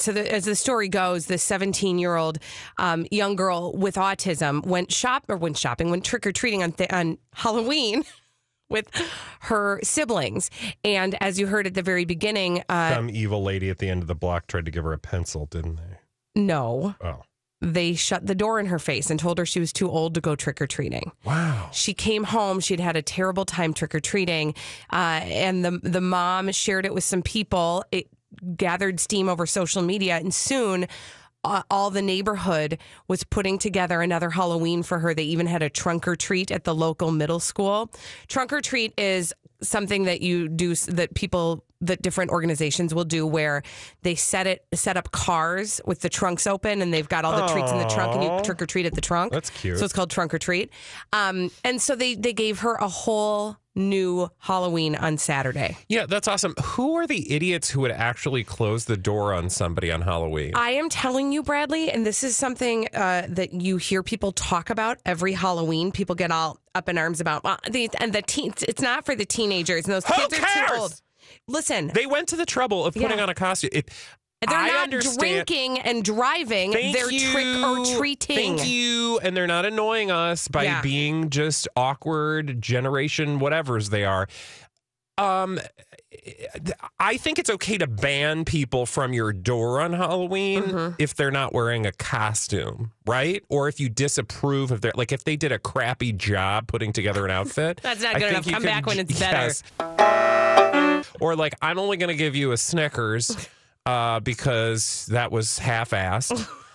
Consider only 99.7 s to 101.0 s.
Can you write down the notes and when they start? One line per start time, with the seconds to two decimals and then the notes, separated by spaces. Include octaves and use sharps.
99.80 E3
99.99 A#2 G3 G#3 E5 G#5
100.57 G4 D5 G5
100.72 F#3 D4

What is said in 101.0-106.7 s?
Or like I'm only going to give you a Snickers uh, because that was half-assed.